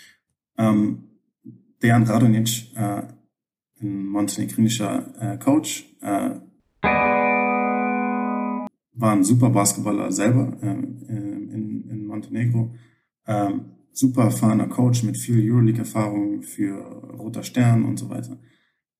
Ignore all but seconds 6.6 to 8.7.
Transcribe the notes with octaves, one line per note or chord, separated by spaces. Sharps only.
G#3 B3 D5 D#5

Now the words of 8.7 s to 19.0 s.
war ein super Basketballer selber äh, in, in Montenegro. Ähm, super erfahrener Coach mit viel Euroleague-Erfahrung für Roter Stern und so weiter